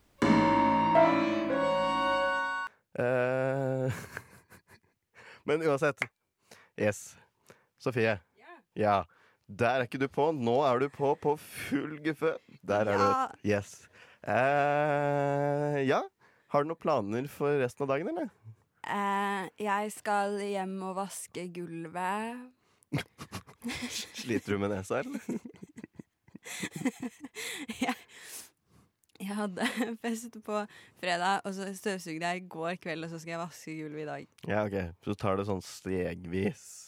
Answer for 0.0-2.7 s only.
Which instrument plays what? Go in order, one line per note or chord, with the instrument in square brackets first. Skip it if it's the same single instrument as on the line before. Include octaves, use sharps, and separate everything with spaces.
[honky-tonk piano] A1 G#2 [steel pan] A#3 [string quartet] C#5 [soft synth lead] A#5
[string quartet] C#4 E4 D5 [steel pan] E5 F5 B5
[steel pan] C5 [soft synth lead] C#5 [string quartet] F#5 A#5 C#6